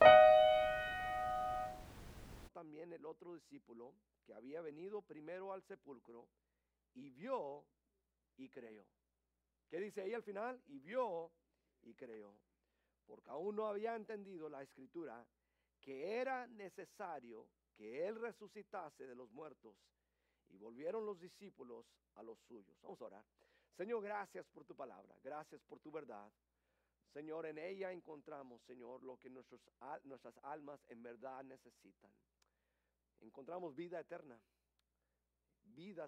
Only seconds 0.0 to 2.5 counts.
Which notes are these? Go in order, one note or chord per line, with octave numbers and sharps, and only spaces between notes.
D#5 F#5